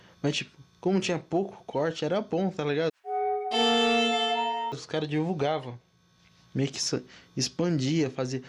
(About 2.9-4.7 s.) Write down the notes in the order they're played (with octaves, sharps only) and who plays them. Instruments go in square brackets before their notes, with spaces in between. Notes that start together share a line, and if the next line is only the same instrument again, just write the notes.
[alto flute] G#4 [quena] F#5
[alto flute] A#3 [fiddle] A4 [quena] F5
[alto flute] A#5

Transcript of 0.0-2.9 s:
Mas tipo, como tinha pouco corte, era bom, tá ligado?